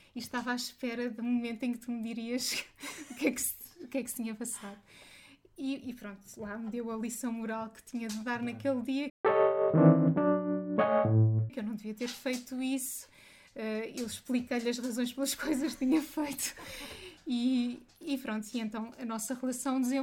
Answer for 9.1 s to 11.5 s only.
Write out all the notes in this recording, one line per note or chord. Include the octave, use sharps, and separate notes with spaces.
G4 A4 C#5 D#5
D#3 E3 C4 D4
F#3 D4
A3 C#5 D#5 F#5 G#5
A2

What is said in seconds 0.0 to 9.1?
e estava à espera do momento em que tu me dirias o que é que se, o que é que se tinha passado. E, e pronto, lá me deu a lição moral que tinha de dar naquele dia,